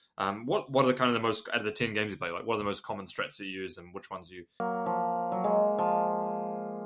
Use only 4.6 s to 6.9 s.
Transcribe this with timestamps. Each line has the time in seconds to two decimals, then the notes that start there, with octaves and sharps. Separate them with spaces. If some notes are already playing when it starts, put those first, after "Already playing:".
Already playing: F#3 A#3
4.86 F3
5.32 F#3
5.44 G#3
5.78 F3